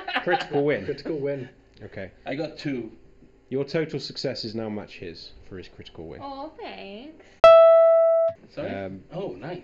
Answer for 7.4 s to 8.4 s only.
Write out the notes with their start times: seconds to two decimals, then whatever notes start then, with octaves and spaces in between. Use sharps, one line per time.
7.44 E5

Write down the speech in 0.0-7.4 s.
Critical win. Critical win. Okay. I got two. Your total successes now match his for his critical win. Oh, thanks.